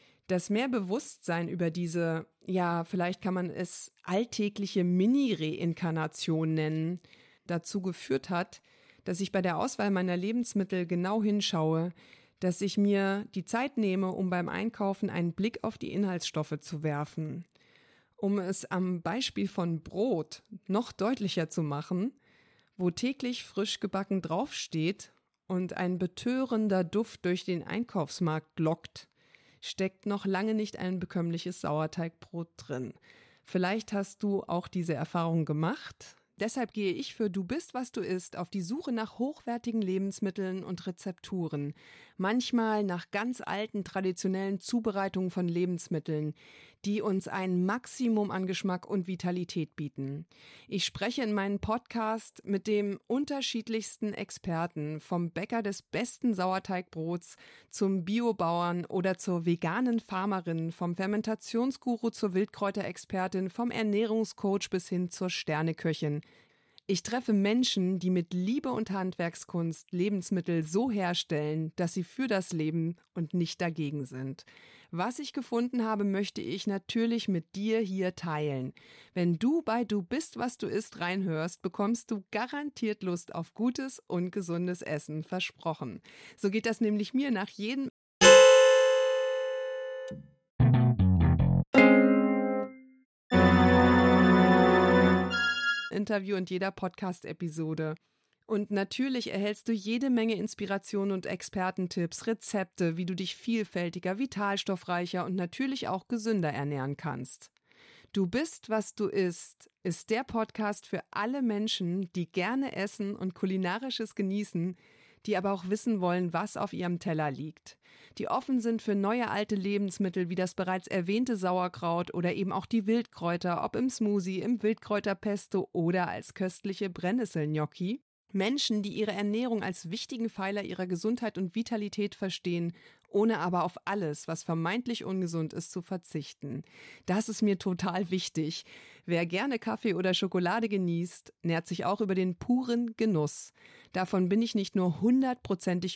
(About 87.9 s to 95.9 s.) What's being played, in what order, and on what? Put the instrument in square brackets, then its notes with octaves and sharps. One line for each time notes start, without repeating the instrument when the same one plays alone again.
[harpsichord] G#4 A4 B4 C5
[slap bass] B2 D3 F3 A3
B2 A3
F#2
E2 G2 C3
F1
[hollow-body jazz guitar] G#3 C#4 [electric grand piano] C4 C7
[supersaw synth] F2 F#3 B3 A6
F6 G#6